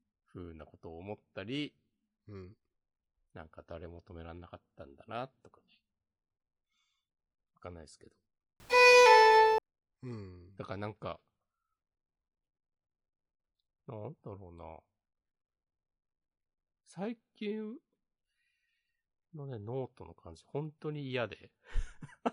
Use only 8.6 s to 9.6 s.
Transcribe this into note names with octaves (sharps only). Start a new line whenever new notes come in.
B4
A4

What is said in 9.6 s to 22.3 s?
うん。だからなんか、なんだろうな。最近のね、ノートの感じ、本当に嫌で。